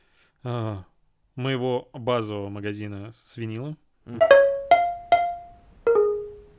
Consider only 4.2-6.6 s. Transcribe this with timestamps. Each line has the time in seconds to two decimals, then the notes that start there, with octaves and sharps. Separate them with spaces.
4.21 E5
4.31 C#5
4.71 F5
5.12 F5
5.87 A#4
5.95 G#4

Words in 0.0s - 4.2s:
а, моего базового магазина с винилом, Мгм.